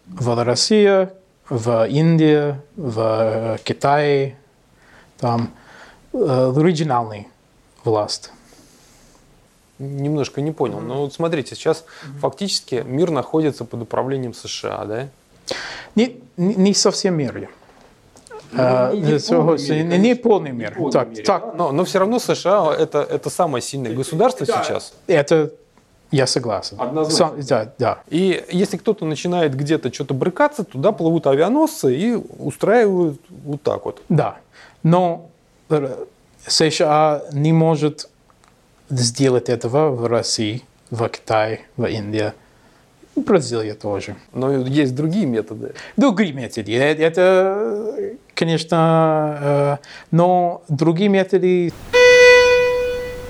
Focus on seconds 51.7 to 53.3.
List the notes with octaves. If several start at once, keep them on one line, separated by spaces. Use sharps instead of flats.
B4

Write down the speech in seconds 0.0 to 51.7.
в России, в Индии, в э, Китае, там э, оригинальный власть. Немножко не понял. Но вот смотрите, сейчас фактически мир находится под управлением США, да? Не, не не совсем мир. Э, не- не в всего- полной мере, не- не полный мир. полной Так, мере, так, Но, но все равно США это, это самое сильное государство сейчас. это я согласен. Однозначно. Сам- да, да. И если кто-то начинает где-то что-то брыкаться, туда плывут авианосцы и устраивают вот так вот. Да, но э, США не может сделать этого в России, в Китае, в Индии, в Бразилии тоже. Но есть другие методы. Другие методы. Это, конечно, э, но другие методы